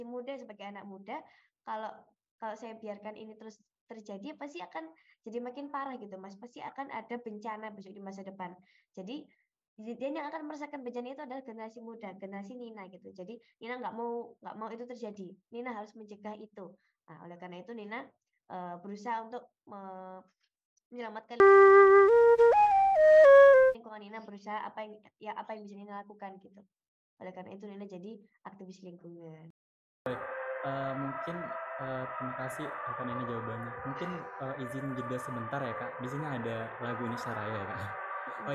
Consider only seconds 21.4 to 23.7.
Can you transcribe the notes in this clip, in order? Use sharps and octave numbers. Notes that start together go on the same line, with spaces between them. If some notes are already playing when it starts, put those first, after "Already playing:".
Already playing: G4
A#4
A#4
G#5
G#5
G5
D#5
C#5
C5